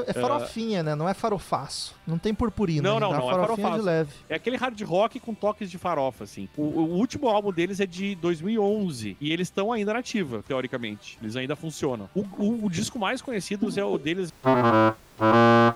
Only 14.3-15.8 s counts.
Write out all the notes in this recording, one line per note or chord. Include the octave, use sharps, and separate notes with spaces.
C3
B2
A#2
A2
A2
A#2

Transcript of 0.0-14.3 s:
é farofinha, né? Não é farofaço. Não tem purpurina. Não, não, ainda. não, É é farofinha farofaço. de leve. É aquele hard rock com toques de farofa, assim. O, o último álbum deles é de 2011 e eles estão ainda na ativa, teoricamente. Eles ainda funcionam. O, o- o disco mais conhecido é o deles